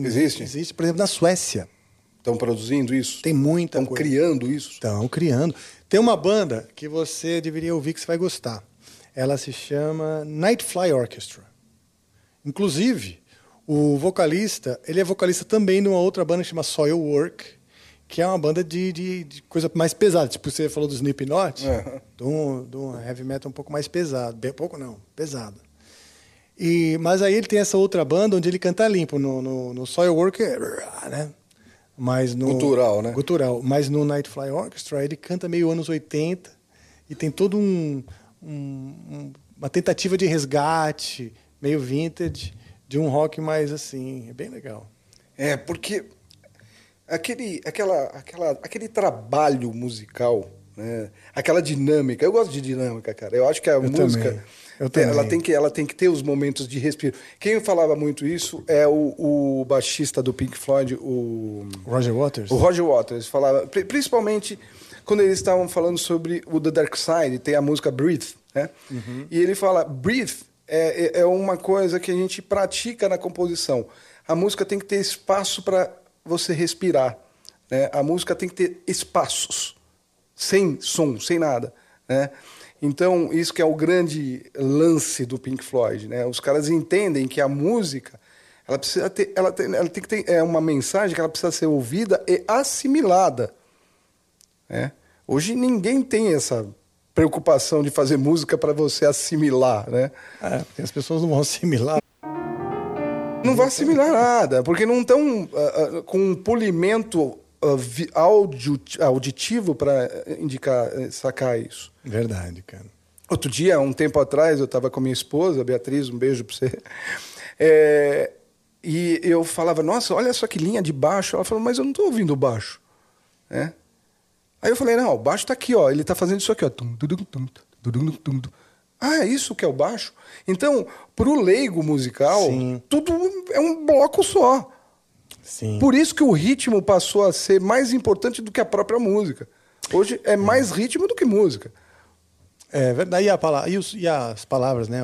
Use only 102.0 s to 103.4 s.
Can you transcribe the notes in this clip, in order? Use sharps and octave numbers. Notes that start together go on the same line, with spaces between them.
D3 D#4
F4
D#2
F4
F1 G4
F1 G#4
D3
D4
D#2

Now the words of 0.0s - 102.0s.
Existe? Existe, por exemplo, na Suécia. Estão produzindo isso? Tem muita Estão criando isso? Estão criando. Tem uma banda que você deveria ouvir que você vai gostar. Ela se chama Nightfly Orchestra. Inclusive, o vocalista, ele é vocalista também de uma outra banda que chama Soilwork, que é uma banda de, de, de coisa mais pesada. Tipo, você falou do Slipknot, Aham. de, um, de um heavy metal um pouco mais pesado. Bem, pouco não, pesado. E, mas aí ele tem essa outra banda onde ele canta limpo. No, no, no Soilwork é... Né? Mas no, Gutural, né? Gutural. Mas no Nightfly Orchestra ele canta meio anos 80 e tem todo um, um- um- uma tentativa de resgate, meio vintage, de um rock mais assim, é bem legal. É, porque aquele, aquela, aquela, aquele trabalho musical, né? aquela dinâmica, eu gosto de dinâmica, cara. Eu acho que a música. também. Eu tem- ela, também. tem que, ela tem que ter os momentos de respiro. Quem falava muito isso é o, o baixista do Pink Floyd, o. Roger Waters? O Roger Waters falava, pri- principalmente quando eles estavam falando sobre o The Dark Side, tem a música Breathe, né? Uhum. E ele fala, Breathe é, é- é uma coisa que a gente pratica na composição. A música tem que ter espaço para você respirar. né? A música tem que ter espaços, sem som, sem nada. Né? Então, isso que é o grande lance do Pink Floyd. Né? Os caras entendem que a música ela precisa ter, ela tem, ela tem que ter é uma mensagem que ela precisa ser ouvida e assimilada. né? Hoje ninguém tem essa preocupação de fazer música para você assimilar, né? É, as pessoas não vão assimilar.